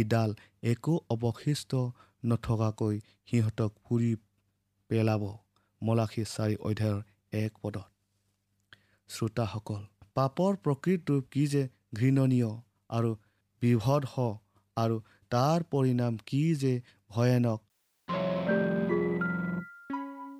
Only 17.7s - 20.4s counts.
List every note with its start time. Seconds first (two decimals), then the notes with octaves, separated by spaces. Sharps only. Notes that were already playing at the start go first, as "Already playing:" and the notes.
18.09 C2 F2 C#5 E5 C6
18.46 D#3 A3 G4 D5 G6
18.89 F4 G#4 B6
19.21 F6
19.90 C#4 B5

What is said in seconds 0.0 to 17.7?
ডাল একো অৱশিষ্ট নথকাকৈ সিহঁতক ফুৰি পেলাব। মলাখী চাৰি অধ্যায়ৰ এক পদত। শ্ৰোতাসকল পাপৰ প্ৰকৃতিটো কি যে ঘৃণনীয় আৰু বিভৎস আৰু তাৰ পৰিণাম কি যে ভয়ানক